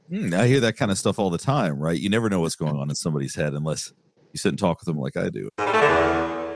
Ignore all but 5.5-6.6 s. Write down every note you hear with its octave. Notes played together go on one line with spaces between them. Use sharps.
G#2
G3
A3
D3
E2